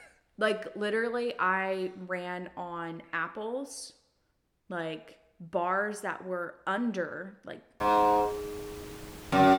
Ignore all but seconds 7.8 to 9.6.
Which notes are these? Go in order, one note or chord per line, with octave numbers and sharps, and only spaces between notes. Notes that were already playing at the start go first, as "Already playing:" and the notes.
Already playing: G#2
F#2